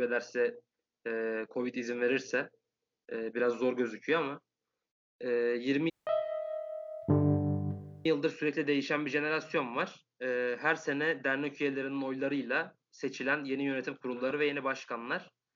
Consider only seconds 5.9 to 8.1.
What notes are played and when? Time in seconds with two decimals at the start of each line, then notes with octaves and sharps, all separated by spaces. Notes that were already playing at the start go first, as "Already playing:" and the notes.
6.07 D#5 E5
7.08 G2 D3 G3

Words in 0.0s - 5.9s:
ederse e, Covid izin verirse. E, biraz zor gözüküyor ama e, 20